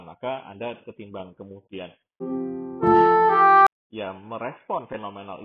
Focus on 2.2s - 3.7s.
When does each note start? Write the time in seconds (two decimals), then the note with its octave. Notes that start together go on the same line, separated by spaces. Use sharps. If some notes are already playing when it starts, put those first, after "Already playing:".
Already playing: F3 C4 G4
2.82 F3 A3 F4 A4
3.29 G4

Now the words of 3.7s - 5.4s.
ya merespon fenomenal